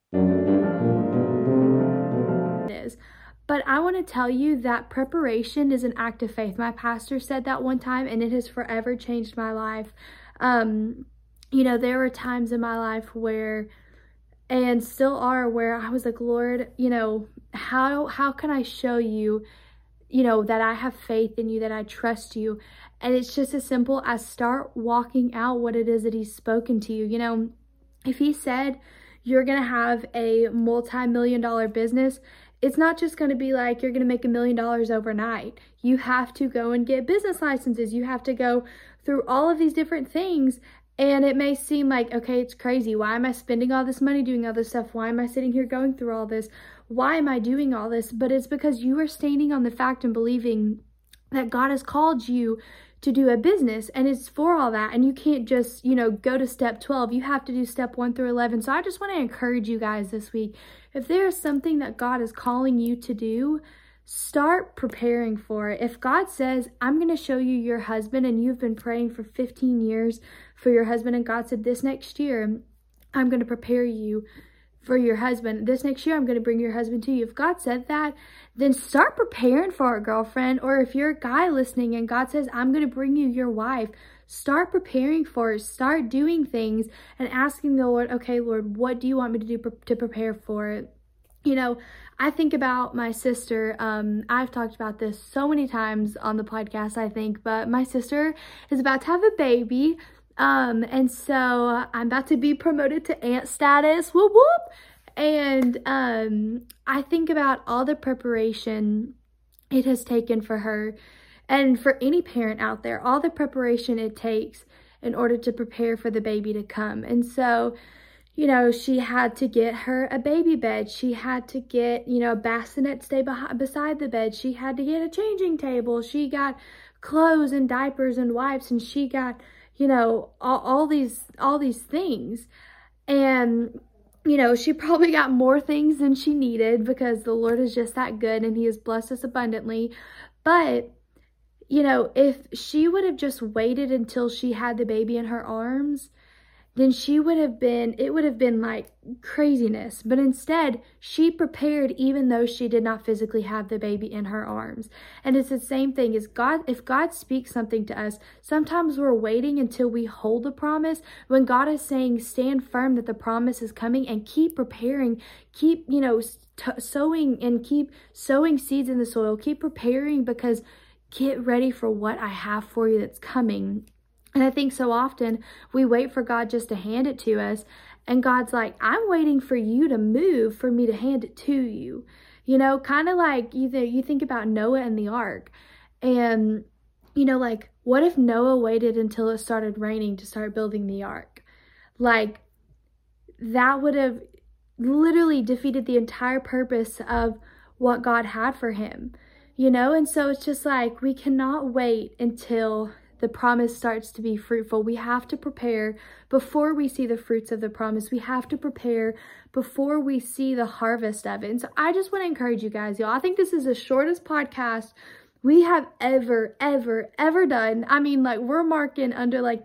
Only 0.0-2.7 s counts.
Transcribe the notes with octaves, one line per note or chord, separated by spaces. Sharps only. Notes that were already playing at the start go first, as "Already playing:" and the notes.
F#2 D4
A3
G2 D4
F3
A#2 F3
G#2
G#2 B2
A3
C3 D4
A3
F3
D4
B2 A3
F3
A3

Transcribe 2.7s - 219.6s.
is. But I want to tell you that preparation is an act of faith. My pastor said that one time, and it has forever changed my life. Um, you know, there were times in my life where and still are where I was like, Lord, you know, how how can I show you, you know, that I have faith in you, that I trust you? And it's just as simple as start walking out what it is that he's spoken to you. You know, if he said you're going to have a multi-million dollar business, it's not just going to be like you're going to make a million dollars overnight. You have to go and get business licenses. You have to go through all of these different things and it may seem like, okay, it's crazy. Why am I spending all this money doing all this stuff? Why am I sitting here going through all this? Why am I doing all this? But it's because you are standing on the fact and believing that God has called you to do a business and it's for all that. And you can't just, you know, go to step 12. You have to do step 1 through 11. So I just want to encourage you guys this week. If there is something that God is calling you to do, Start preparing for it. If God says, I'm going to show you your husband, and you've been praying for 15 years for your husband, and God said, This next year, I'm going to prepare you for your husband. This next year, I'm going to bring your husband to you. If God said that, then start preparing for it, girlfriend. Or if you're a guy listening and God says, I'm going to bring you your wife, start preparing for it. Start doing things and asking the Lord, okay, Lord, what do you want me to do to prepare for it? You know, I think about my sister. Um, I've talked about this so many times on the podcast, I think, but my sister is about to have a baby. Um, and so I'm about to be promoted to aunt status. Whoop whoop. And um, I think about all the preparation it has taken for her and for any parent out there, all the preparation it takes in order to prepare for the baby to come. And so you know, she had to get her a baby bed. She had to get, you know, a bassinet stay beside the bed. She had to get a changing table. She got clothes and diapers and wipes and she got, you know, all, all these, all these things. And, you know, she probably got more things than she needed because the Lord is just that good and he has blessed us abundantly. But, you know, if she would have just waited until she had the baby in her arms, then she would have been, it would have been like craziness. But instead, she prepared even though she did not physically have the baby in her arms. And it's the same thing as God, if God speaks something to us, sometimes we're waiting until we hold the promise when God is saying, stand firm that the promise is coming and keep preparing, keep, you know, t- sowing and keep sowing seeds in the soil, keep preparing because get ready for what I have for you that's coming. And I think so often we wait for God just to hand it to us. And God's like, I'm waiting for you to move for me to hand it to you. You know, kind of like you, th- you think about Noah and the ark. And, you know, like, what if Noah waited until it started raining to start building the ark? Like, that would have literally defeated the entire purpose of what God had for him, you know? And so it's just like, we cannot wait until the promise starts to be fruitful. We have to prepare before we see the fruits of the promise. We have to prepare before we see the harvest of it. And so I just want to encourage you guys, y'all. I think this is the shortest podcast we have ever, ever, ever done. I mean, like, we're marking under like